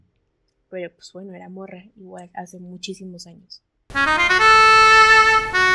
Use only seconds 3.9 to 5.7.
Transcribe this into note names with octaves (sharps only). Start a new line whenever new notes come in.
C#4
D#4
F4
F#4
A4
F#4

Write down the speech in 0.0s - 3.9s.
pero pues bueno, era morra igual hace muchísimos años.